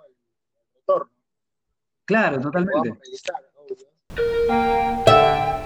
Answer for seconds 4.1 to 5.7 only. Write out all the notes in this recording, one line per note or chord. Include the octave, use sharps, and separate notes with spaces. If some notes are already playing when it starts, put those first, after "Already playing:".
A#4
A#3 G5
D3 E5 G5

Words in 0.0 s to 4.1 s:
El, retorno. Claro, totalmente.